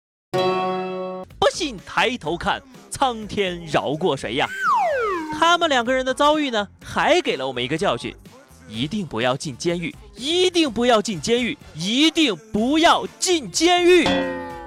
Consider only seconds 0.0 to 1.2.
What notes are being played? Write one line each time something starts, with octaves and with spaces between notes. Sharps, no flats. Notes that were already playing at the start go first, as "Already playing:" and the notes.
F#3 E5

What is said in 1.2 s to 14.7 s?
不信抬头看，苍天饶过谁呀？他们两个人的遭遇呢，还给了我们一个教训：一定不要进监狱，一定不要进监狱，一定不要进监狱，